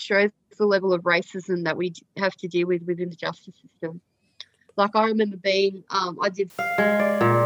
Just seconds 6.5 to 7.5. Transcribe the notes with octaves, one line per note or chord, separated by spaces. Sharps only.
F5
G#3
D5
A#2